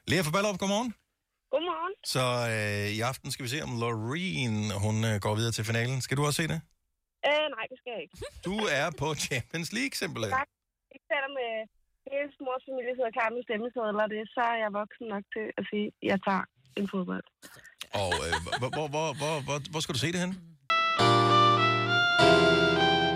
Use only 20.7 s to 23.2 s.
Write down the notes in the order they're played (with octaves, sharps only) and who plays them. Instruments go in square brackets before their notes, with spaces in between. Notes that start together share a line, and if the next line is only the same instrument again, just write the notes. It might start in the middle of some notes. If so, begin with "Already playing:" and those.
Already playing: [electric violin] E5
[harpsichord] A#2 G3 D4 [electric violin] D5
[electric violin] D5
E5
F5
[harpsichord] E2 C3 F3 A#3 E4
[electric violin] G5